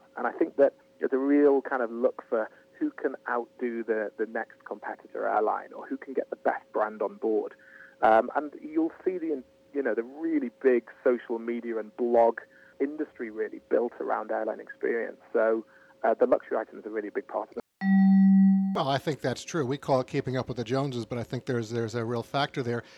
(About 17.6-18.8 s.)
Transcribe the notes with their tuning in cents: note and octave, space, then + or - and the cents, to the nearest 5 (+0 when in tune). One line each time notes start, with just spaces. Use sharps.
G3 -25